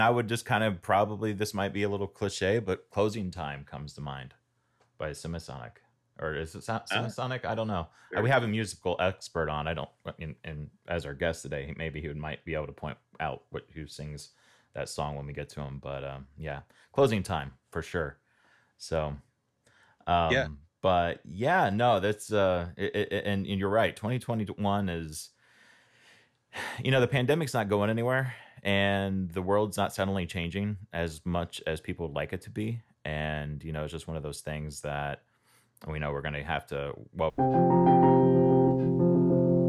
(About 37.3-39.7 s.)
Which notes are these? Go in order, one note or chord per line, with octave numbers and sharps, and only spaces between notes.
C3 G5
F3 G5
F3 A#5
C3 G5
C3 A#5
F3
F3
C3
C3
F3
F3
C3
C3
F3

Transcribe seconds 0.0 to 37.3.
I would just kind of probably this might be a little cliche, but closing time comes to mind by Semisonic or is it Semisonic? Uh, I don't know. Uh, we have a musical expert on. I don't, and as our guest today, maybe he would might be able to point out what who sings that song when we get to him. But um, yeah, closing time for sure. So um, yeah, but yeah, no, that's uh, it, it, and, and you're right. 2021 is, you know, the pandemic's not going anywhere, and the world's not suddenly changing as much as people would like it to be. And you know, it's just one of those things that we know we're going to have to what